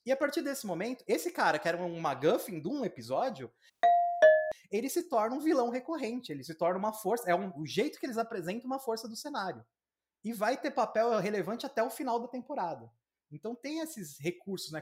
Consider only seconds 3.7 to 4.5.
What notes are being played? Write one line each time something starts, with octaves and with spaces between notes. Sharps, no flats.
F5
D#5